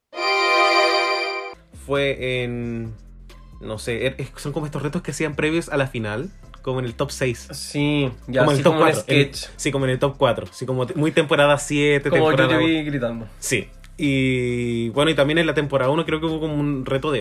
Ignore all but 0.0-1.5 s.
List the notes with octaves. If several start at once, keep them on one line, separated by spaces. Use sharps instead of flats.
F4 G4 B4 D#5 C6 D7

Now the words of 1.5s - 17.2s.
fue en... No sé, er- son como estos retos que hacían previos a la final, como en el top 6. Sí, ya, como en el top como un 4. en- sketch. sí, como en el top 4. Sí, como muy temporada 7, como yo temporada te vi gritando. Sí. Y bueno, y también en la temporada 1 creo que hubo como un reto de